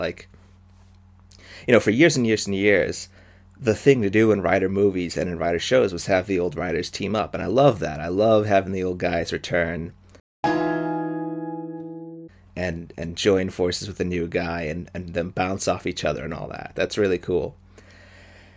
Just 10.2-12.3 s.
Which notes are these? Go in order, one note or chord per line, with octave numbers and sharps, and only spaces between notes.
E3 D#4 F4 G#5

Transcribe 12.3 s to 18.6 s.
and and join forces with the new guy and and them bounce off each other and all that. That's really cool.